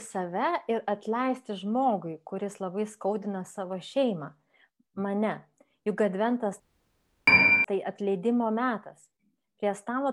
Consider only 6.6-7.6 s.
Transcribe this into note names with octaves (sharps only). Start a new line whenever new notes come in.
D7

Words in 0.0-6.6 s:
save ir atleisti žmogui kuris labai skaudina savo šeimą? Mane. Juk adventas